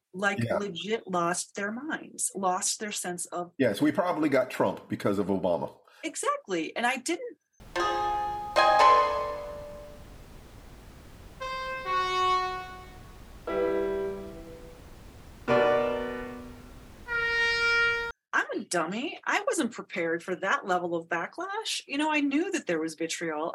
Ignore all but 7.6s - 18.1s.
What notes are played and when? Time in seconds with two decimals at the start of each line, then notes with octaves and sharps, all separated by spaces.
7.76 F3 G#4
8.56 C4 D#5 G#5
8.79 D3 A4 B4 C6
11.41 C5
11.86 F#4
13.47 G3 E4 B4
15.48 B2 A#4 B4 D5
17.08 A#4